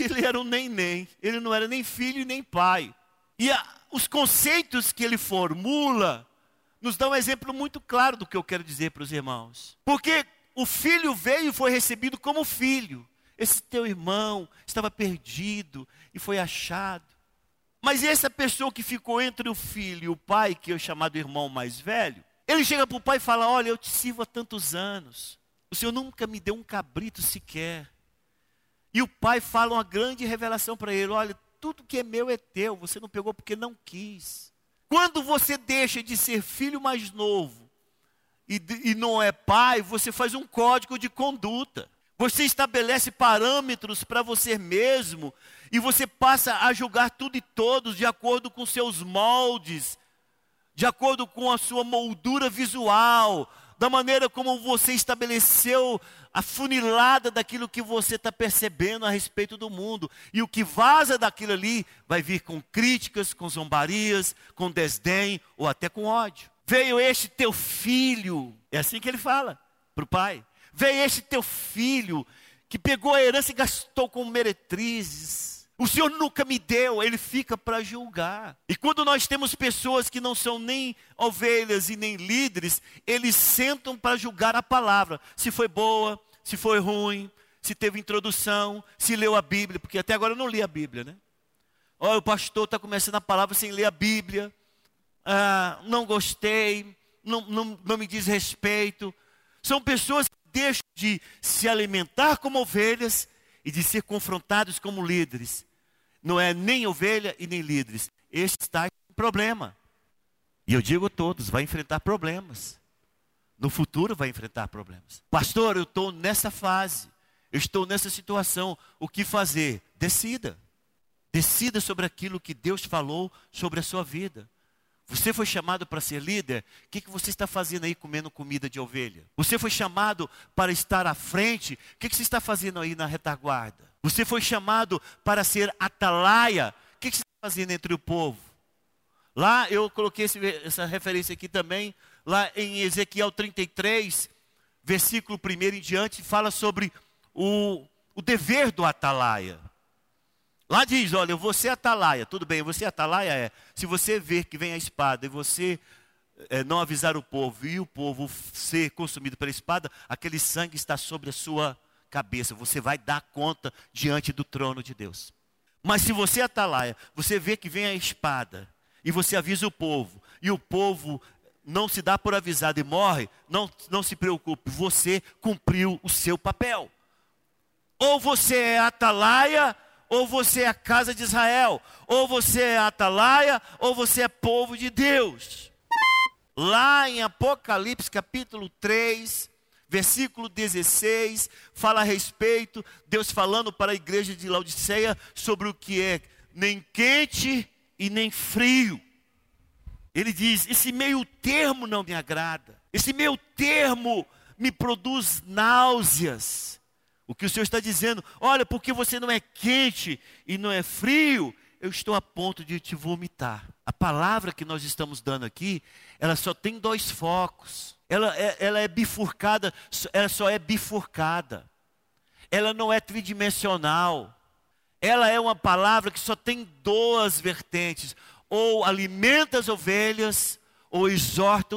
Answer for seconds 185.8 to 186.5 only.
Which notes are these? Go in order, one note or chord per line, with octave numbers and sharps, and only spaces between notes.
A#5
A5
C6